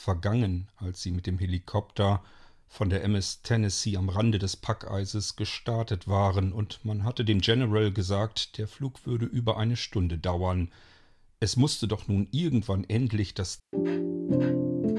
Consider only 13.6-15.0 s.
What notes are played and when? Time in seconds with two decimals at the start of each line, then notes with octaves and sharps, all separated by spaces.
13.73 F3 D4 G4
14.29 C3 F3 D4 F4 C5
14.84 A3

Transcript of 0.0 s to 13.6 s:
vergangen, als sie mit dem Helikopter von der MS Tennessee am Rande des Packeises gestartet waren, und man hatte dem General gesagt, der Flug würde über eine Stunde dauern. Es musste doch nun irgendwann endlich das